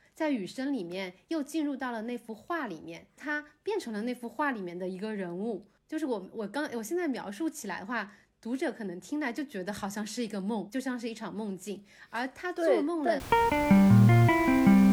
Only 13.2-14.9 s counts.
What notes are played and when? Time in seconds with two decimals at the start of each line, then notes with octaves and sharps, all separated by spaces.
13.32 A#4
13.52 D4
13.71 G3
13.90 A#2
14.09 F4
14.29 E4
14.48 C4
14.66 G3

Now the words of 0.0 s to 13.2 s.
在雨声里面又进入到了那幅画里面，他变成了那幅画里面的一个人物，就是我我刚我现在描述起来的话。读者可能听来就觉得好像是一个梦，就像是一场梦境，而他做梦了。